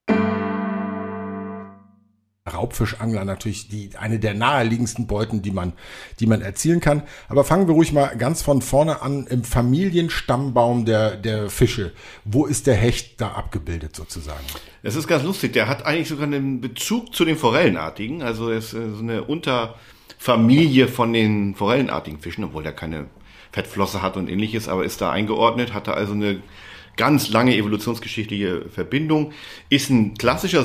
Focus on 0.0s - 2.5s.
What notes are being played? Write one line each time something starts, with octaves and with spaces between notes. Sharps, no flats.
G2 A3 D7